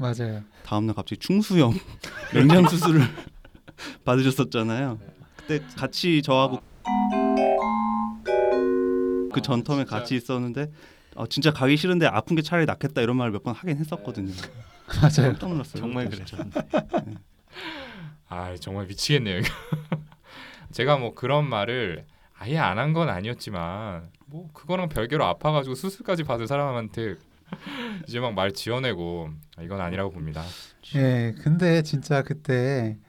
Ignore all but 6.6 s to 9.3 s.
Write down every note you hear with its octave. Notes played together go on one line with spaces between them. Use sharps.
G#3 B3 F#5 A#5
A3 C4 G4 E5 F#5
G4 C#5 D#5 E5 F#5 G5
A3 G#5 A#5 C6
F#4 G4 B4 D5 D#5 G#5
C4 F#4 A#4